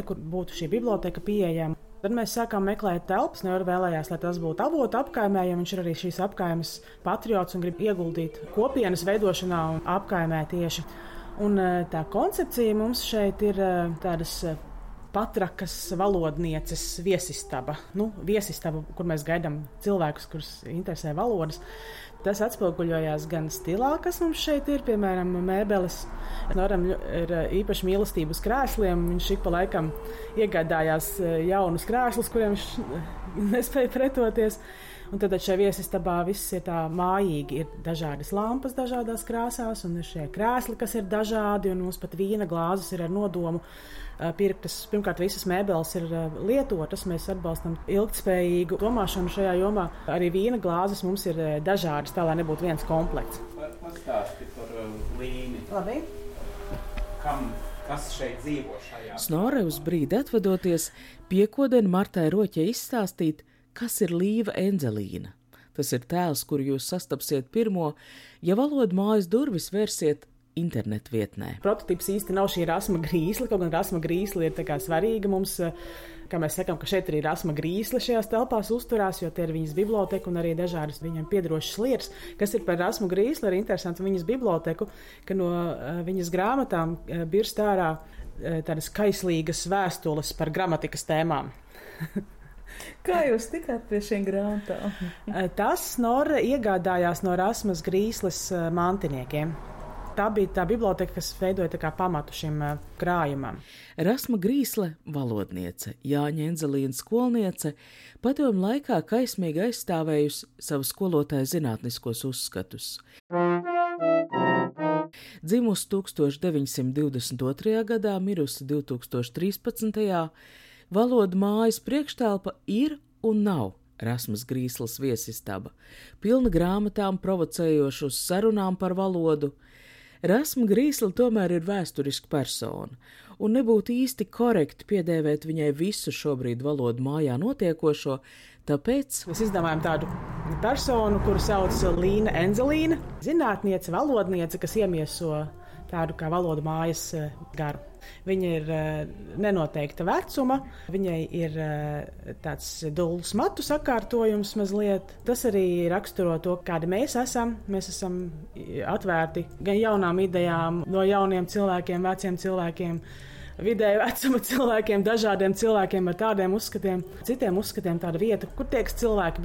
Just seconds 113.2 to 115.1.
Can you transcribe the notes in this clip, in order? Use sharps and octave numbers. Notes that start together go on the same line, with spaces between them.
F3
F4
E3 D4 E4 E5
D2 C3 F3 F#3 E4 A#5
D#3 E3 D#4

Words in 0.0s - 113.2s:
kur būtu šī biblioteka pieejama. Tad mēs sākām meklēt telpas. Nevar vēlējās, lai tas būtu avotu apkaimē, jo viņš ir arī šīs apkaimes patriots un grib ieguldīt kopienas veidošanā un apkaimē tieši. Un eh, tā koncepcija mums šeit ir eh, tādas eh, patrakas valodnieces viesistaba. Nu, viesistaba, kur mēs gaidām cilvēkus, kurus interesē valodas. Tas atspoguļojās gan stilā, kas mums šeit ir, piemēram, mēbeles. Noram ir īpaši mīlestība uz krēsliem. Viņš ik pa laikam iegādājās jaunus krēslus, kuriem viņš nespēja pretoties. Un tad šajā viesistabā viss ir tā mājīgi. Ir dažādas lampas, dažādās krāsās, un ir šie krēsli, kas ir dažādi. Un mums pat vīna glāzes ir ar nodomu pirktas. Pirmkārt, visas mēbeles ir lietotas. Mēs atbalstam ilgspējīgu domāšanu šajā jomā. Arī vīna glāzes mums ir dažādas, tā lai nebūtu viens komplekts. Pastāsti par līniju. Labi. Kam kas šeit dzīvo šajā? Snore uz brīdi atvadoties, piekodina Martai Roķai izstāstīt, kas ir Līva Enzelīna. Tas ir tēls, kuru jūs sastapsiet pirmo, ja valodu mājas durvis vērsiet internetu vietnē. Prototyps īsti nav šī rasma grīsla, kaut gan rasma grīsla ir svarīga mums. Kā mēs sakām, ka šeit arī rasma grīsla šajās telpās uzturās, jo tie ir viņas biblioteka un arī dažādas viņam piedarošas lietas. Kas ir par rasmu grīslu, ir interesanti viņas biblioteku, ka no uh, viņas grāmatām uh, birst ārā tādas kaislīgas vēstules par gramatikas tēmām. Kā jūs tikāt pie šiem grāmatām? Tas Norra iegādājās no Rasmas Grīsles mantiniekiem tā bija tā biblioteka, kas veidoja pamatu šim uh, krājumam. Rasma Grīsle, valodniece, Jāņa Enzelīna skolniece, padomu laikā kaismīgi aizstāvējusi savu skolotāju zinātniskos uzskatus.